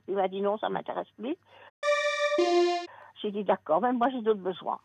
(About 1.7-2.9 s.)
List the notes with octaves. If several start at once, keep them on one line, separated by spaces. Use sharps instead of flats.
D5 D6 A#6
F4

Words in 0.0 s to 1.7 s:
Il m'a dit non, ça m'intéresse plus.